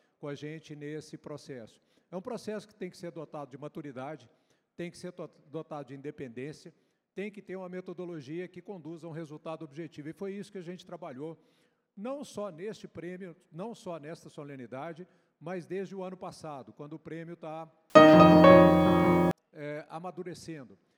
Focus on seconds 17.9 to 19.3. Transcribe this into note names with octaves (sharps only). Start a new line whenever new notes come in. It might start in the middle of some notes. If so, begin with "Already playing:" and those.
D#3 D#5
F2
D#5
D#3
C#5
F2
F2
F2
F2